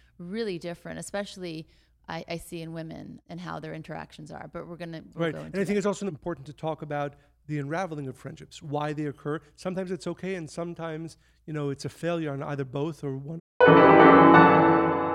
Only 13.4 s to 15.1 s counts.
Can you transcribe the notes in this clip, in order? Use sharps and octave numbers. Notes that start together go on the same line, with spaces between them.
B4
F#2 E3 F#4 A4
E4 G4
E4 G4
F#2 E3 F#4 A4
E3 F#5 A5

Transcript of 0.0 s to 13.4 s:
really different especially I, I see in women and how their interactions are, but we're going to right. and I think it's also important to talk about the unraveling of friendships, why they occur. Sometimes it's okay, and sometimes you know it's a failure on either both or one